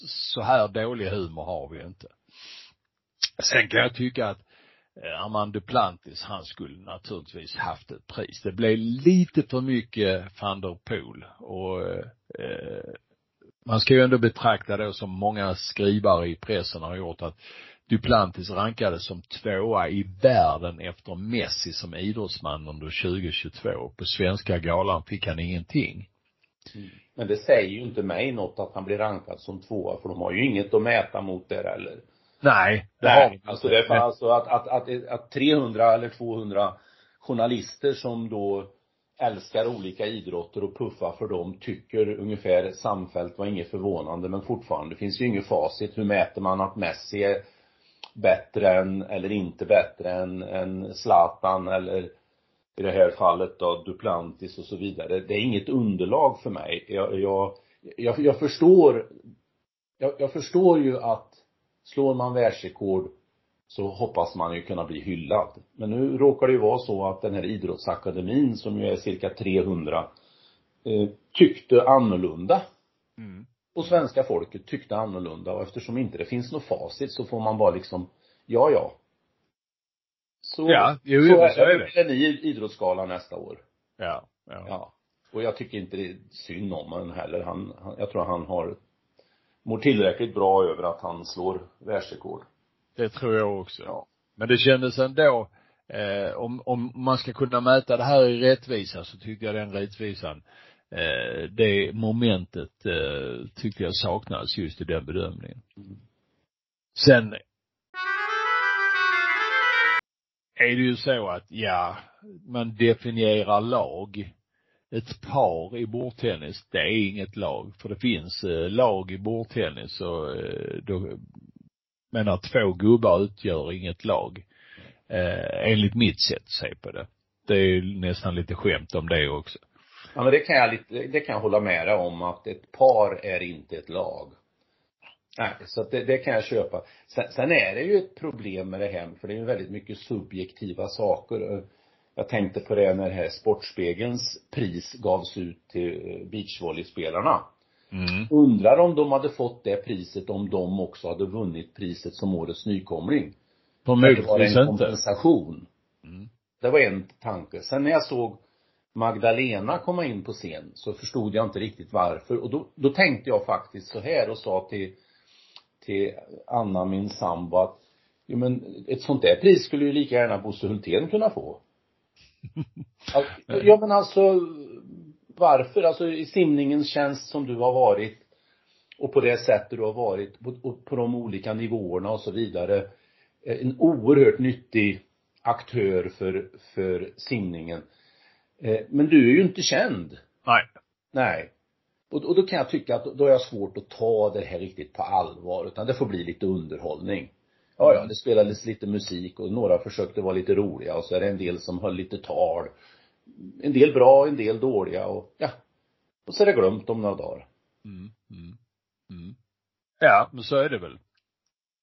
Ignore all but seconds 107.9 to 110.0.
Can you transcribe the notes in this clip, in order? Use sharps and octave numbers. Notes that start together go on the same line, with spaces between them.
F#4
G4
G#4
A4
B4
G4
G4
F#4
F4
E4
G#4
A4
C5
B4
A#4
E4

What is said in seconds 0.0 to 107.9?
så här dålig humor har vi inte. Sen kan jag tycka att eh, Armand Duplantis, han skulle naturligtvis haft ett pris. Det blev lite för mycket van der Poel och eh, man ska ju ändå betrakta då som många skrivare i pressen har gjort att Duplantis rankades som tvåa i världen efter Messi som idrottsman under 2022. På svenska galan fick han ingenting men det säger ju inte mig något att han blir rankad som tvåa för de har ju inget att mäta mot där heller. Nej, det har Nej, de alltså det är för alltså att, att, att, att 300 eller 200 journalister som då älskar olika idrotter och puffar för dem tycker ungefär samfällt var inget förvånande men fortfarande finns ju inget facit. Hur mäter man att Messi är bättre än, eller inte bättre än, än Zlatan eller i det här fallet då Duplantis och så vidare. Det är inget underlag för mig. Jag, jag, jag, jag förstår jag, jag förstår ju att slår man världsrekord så hoppas man ju kunna bli hyllad. Men nu råkar det ju vara så att den här idrottsakademin som ju är cirka 300 eh, tyckte annorlunda. Mm. Och svenska folket tyckte annorlunda och eftersom inte det finns något facit så får man bara liksom, ja ja. Så, Ja, jo, så, så är det. det. en ny idrottsgala nästa år. Ja, ja. Ja. Och jag tycker inte det är synd om honom heller. Han, han, jag tror han har, mår tillräckligt bra över att han slår världsrekord. Det tror jag också. Ja. Men det kändes ändå, eh, om, om man ska kunna mäta det här i rättvisa så tyckte jag den rättvisan, eh, det momentet eh, tyckte jag saknades just i den bedömningen. Mm. Sen